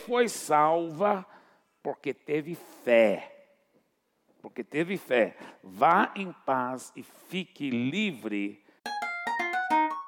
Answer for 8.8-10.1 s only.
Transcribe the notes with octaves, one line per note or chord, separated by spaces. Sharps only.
G#5
F5
A#5
F4
F#5
D#4
C#6